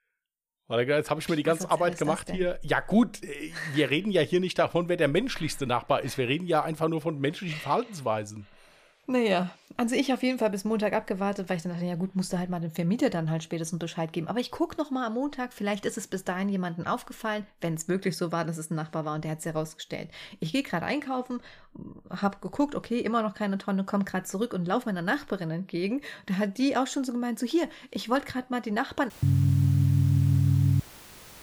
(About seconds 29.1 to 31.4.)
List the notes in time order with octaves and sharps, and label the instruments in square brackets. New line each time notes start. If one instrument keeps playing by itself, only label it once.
[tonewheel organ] G2 C#3